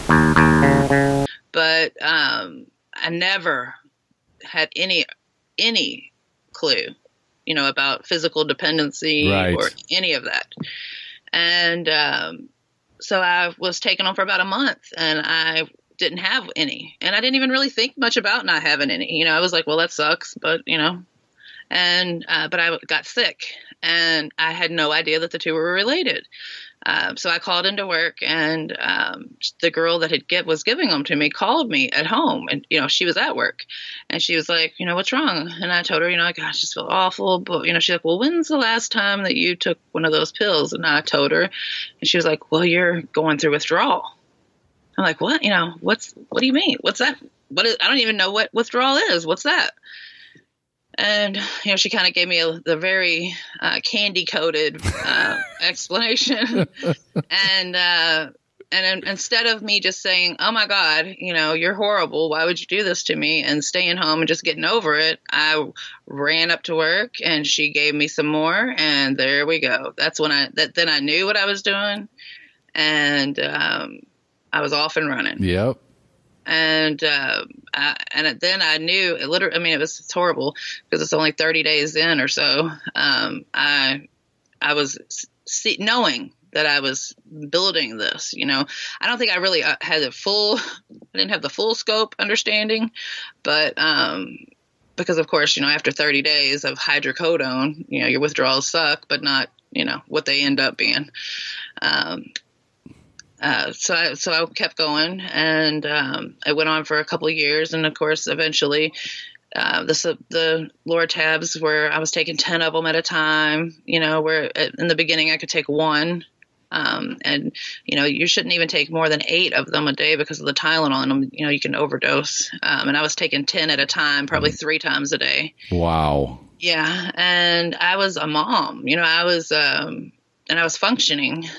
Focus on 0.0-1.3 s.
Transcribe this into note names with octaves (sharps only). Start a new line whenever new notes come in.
D#2
D#2
C#3
C#3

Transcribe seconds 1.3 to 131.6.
but um, I never had any any clue you know, about physical dependency right. or any of that. And um, so I was taken on for about a month and I didn't have any. And I didn't even really think much about not having any. You know, I was like, well, that sucks, but, you know, and, uh, but I got sick and I had no idea that the two were related. Um, so I called into work, and um, the girl that had get was giving them to me called me at home, and you know she was at work, and she was like, you know, what's wrong? And I told her, you know, like, I just feel awful, but you know, she's like, well, when's the last time that you took one of those pills? And I told her, and she was like, well, you're going through withdrawal. I'm like, what? You know, what's what do you mean? What's that? What is? I don't even know what withdrawal is. What's that? And you know she kind of gave me a, the very uh, candy coated uh, explanation. And uh, and instead of me just saying oh my god you know you're horrible. Why would you do this to me? and staying home and just getting over it i ran up to work and she gave me some more and there we go. That's when i that then i knew what i was doing and um, i was off and running. Yep and uh, I, and then I knew it literally. I mean, it was horrible because it's only 30 days in or so. Um, I I was see, knowing that I was building this. You know, I don't think I really uh, had the full. I didn't have the full scope understanding, but um, because of course, you know, after 30 days of hydrocodone, you know, your withdrawals suck, but not you know what they end up being. Um, uh, so I, so I kept going, and um, I went on for a couple of years, and of course, eventually, uh, the the Lortabs where I was taking ten of them at a time. You know, where in the beginning I could take one, um, and you know you shouldn't even take more than eight of them a day because of the Tylenol in them. You know, you can overdose. Um, and I was taking ten at a time, probably mm. three times a day. Wow. Yeah, and I was a mom. You know, I was. Um, and I was functioning.